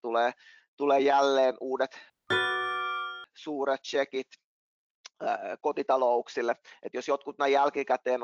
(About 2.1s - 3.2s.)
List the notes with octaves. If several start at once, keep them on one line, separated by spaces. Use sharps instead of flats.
F#4 B4 D6 F6 A6